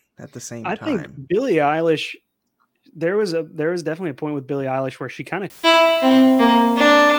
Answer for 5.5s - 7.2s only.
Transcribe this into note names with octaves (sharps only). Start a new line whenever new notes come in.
E4
C4
A#3
D4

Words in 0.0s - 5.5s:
at the same I time. I think Billie Eilish there was a there was definitely a point with Billie Eilish where she kind of